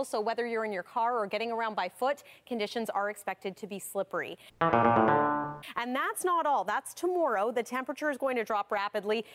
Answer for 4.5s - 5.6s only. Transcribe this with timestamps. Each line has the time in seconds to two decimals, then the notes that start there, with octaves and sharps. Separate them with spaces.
4.61 E3
4.73 A#2
4.85 A#2
4.96 A2
5.08 D3